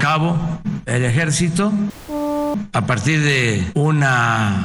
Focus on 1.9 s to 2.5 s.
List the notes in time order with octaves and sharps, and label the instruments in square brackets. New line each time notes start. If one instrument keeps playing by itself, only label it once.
[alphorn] D4